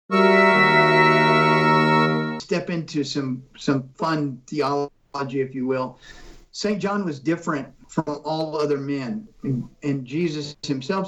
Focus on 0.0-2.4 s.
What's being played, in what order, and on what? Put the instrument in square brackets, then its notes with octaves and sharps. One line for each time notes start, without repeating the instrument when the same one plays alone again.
[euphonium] G3 [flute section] F#4 E5 [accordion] A#4 C#6 E6
[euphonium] D#2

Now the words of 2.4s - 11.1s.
step into some some fun theology, if you will. Saint John was different from all other men, and, Jesus himself